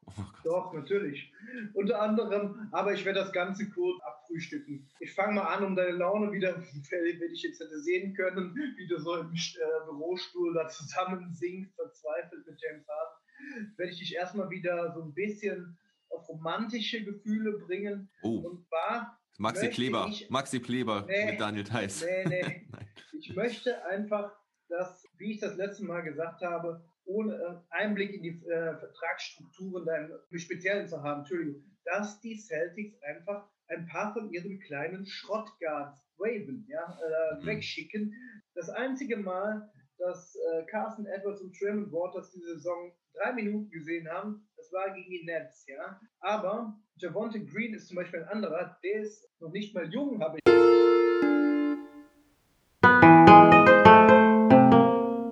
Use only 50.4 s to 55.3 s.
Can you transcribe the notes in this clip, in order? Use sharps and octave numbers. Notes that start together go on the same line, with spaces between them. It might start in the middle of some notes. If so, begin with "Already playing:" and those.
F4 A4 A#4
D4
B3
E3
G#3
D#5
C5
A3
C5
C3
A#3